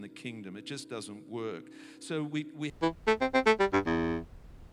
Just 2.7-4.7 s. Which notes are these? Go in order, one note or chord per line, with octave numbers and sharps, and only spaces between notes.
E3
A3
C4
C4
A3
G3
G2
E2